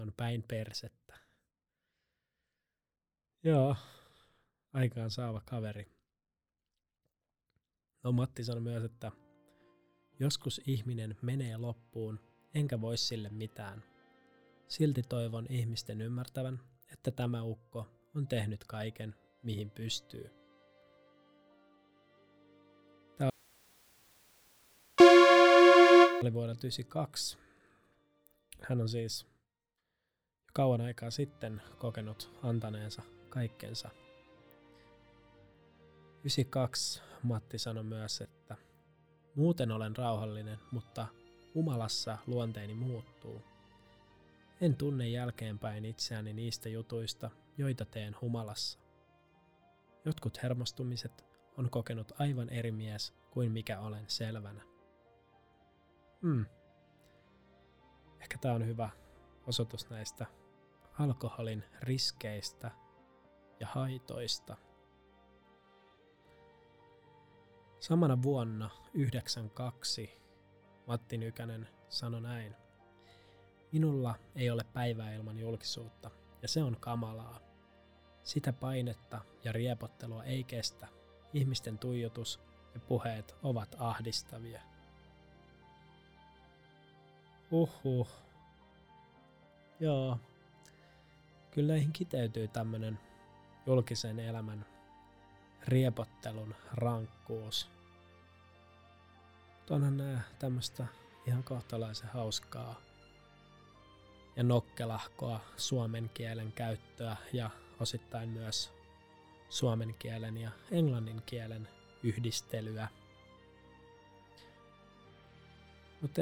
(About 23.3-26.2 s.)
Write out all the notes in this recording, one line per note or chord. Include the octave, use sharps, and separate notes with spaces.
F4 C#5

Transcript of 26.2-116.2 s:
oli vuodelta 1992. Hän on siis kauan aikaa sitten kokenut antaneensa kaikkensa. 92 Matti sanoi myös, että muuten olen rauhallinen, mutta humalassa luonteeni muuttuu. En tunne jälkeenpäin itseäni niistä jutuista, joita teen humalassa. Jotkut hermostumiset on kokenut aivan eri mies kuin mikä olen selvänä. Hmm. Ehkä tämä on hyvä osoitus näistä alkoholin riskeistä ja haitoista. Samana vuonna 92 Matti Nykänen sanoi näin. Minulla ei ole päivää ilman julkisuutta, ja se on kamalaa. Sitä painetta ja riepottelua ei kestä. Ihmisten tuijotus ja puheet ovat ahdistavia. Uhuh. Joo. Kyllä näihin kiteytyy tämmönen julkisen elämän riepottelun rankkuus. Onhan nää tämmöstä ihan kohtalaisen hauskaa ja nokkelahkoa suomen kielen käyttöä ja osittain myös suomen kielen ja englannin kielen yhdistelyä. Mutta